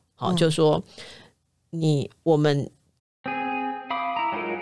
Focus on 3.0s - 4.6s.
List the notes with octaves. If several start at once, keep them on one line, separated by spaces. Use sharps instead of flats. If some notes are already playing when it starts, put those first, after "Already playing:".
C4 G#4
F5 B5 D6 D#6
E4 A#5
F#3 G#3 D#4 F4 A#4